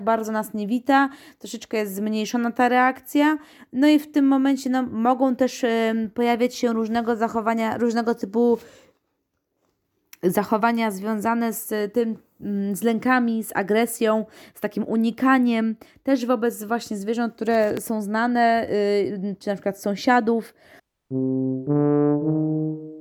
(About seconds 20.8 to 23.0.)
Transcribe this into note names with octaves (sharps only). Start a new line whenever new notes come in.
C3
D3
D#3